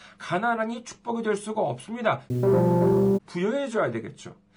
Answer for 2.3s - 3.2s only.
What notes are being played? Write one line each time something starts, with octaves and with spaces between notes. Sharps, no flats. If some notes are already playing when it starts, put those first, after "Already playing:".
Already playing: B2
G3
F3
G3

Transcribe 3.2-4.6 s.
부여해줘야 되겠죠.